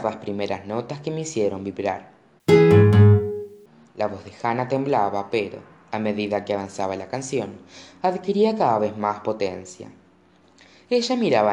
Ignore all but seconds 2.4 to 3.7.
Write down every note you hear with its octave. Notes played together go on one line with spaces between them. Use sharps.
E3 G#4
G#2
G#2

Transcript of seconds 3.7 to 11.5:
La voz de Hannah temblaba, pero, a medida que avanzaba la canción, adquiría cada vez más potencia. Ella miraba